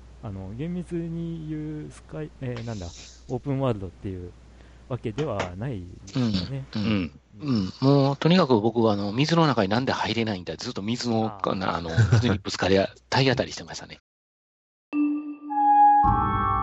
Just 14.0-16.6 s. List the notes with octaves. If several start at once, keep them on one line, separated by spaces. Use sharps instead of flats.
D4
G#5
B1 G2 G4 A4 C#6